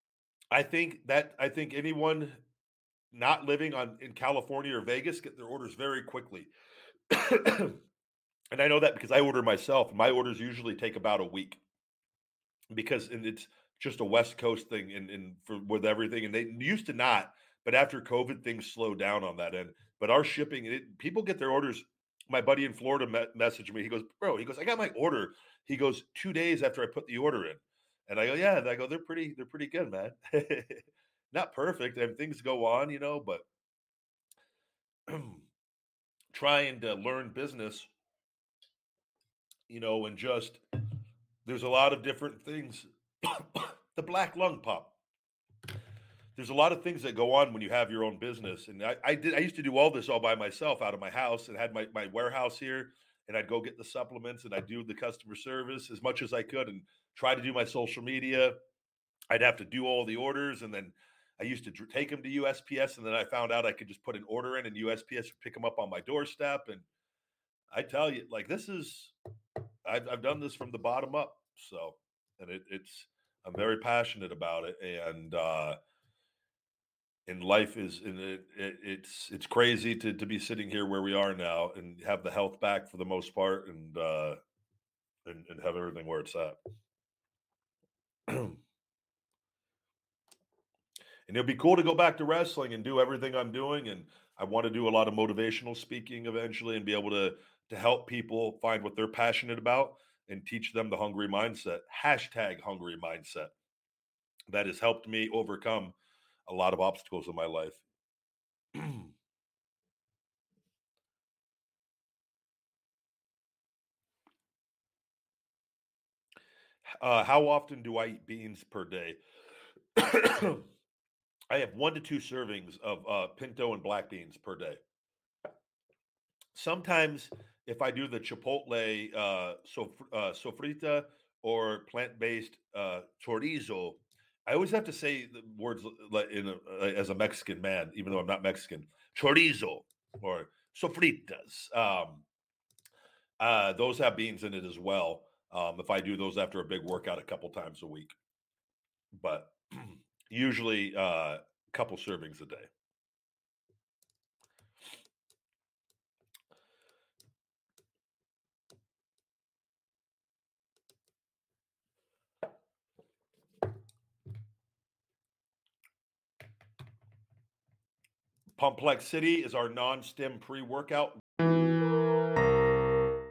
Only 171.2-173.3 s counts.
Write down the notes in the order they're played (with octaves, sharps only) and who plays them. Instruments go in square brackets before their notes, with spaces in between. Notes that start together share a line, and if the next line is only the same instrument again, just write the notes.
[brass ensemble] G#1 [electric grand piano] E3
[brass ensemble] A#4
[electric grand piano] C2 A#5 A#6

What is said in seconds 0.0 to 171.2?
I think that I think anyone not living on in California or Vegas get their orders very quickly. and I know that because I order myself. My orders usually take about a week because it's just a West Coast thing and, and for with everything. And they used to not, but after COVID, things slowed down on that end. But our shipping, it, people get their orders. My buddy in Florida me- messaged me. He goes, "Bro," he goes, "I got my order." He goes, two days after I put the order in. And I go, yeah. And I go, they're pretty, they're pretty good, man. Not perfect, and things go on, you know, but trying to learn business, you know, and just there's a lot of different things. the black lung pop. There's a lot of things that go on when you have your own business. And I, I did I used to do all this all by myself out of my house and had my, my warehouse here and I'd go get the supplements and I'd do the customer service as much as I could and try to do my social media. I'd have to do all the orders and then I used to take them to USPS and then I found out I could just put an order in and USPS would pick them up on my doorstep. And I tell you, like this is, I've, I've done this from the bottom up. So, and it, it's, I'm very passionate about it. And, uh, and life is and it, it, it's it's crazy to to be sitting here where we are now and have the health back for the most part and uh and, and have everything where it's at and it'll be cool to go back to wrestling and do everything i'm doing and i want to do a lot of motivational speaking eventually and be able to to help people find what they're passionate about and teach them the hungry mindset hashtag hungry mindset that has helped me overcome a lot of obstacles in my life. uh, how often do I eat beans per day? I have one to two servings of uh, pinto and black beans per day. Sometimes, if I do the chipotle uh, sof- uh, sofrita or plant-based uh, chorizo, I always have to say the words in a, as a Mexican man, even though I'm not Mexican. Chorizo or sofritas. Um, uh, those have beans in it as well. Um, if I do those after a big workout a couple times a week, but usually uh, a couple servings a day. Pumplex City is our non-stim pre-workout.